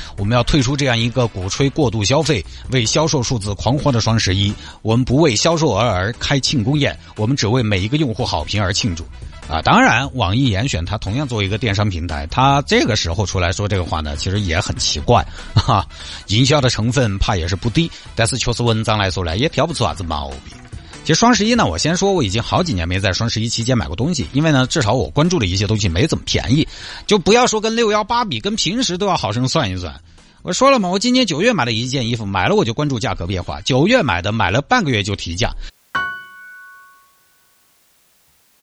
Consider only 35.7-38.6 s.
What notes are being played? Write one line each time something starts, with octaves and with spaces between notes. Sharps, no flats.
C#6 F#6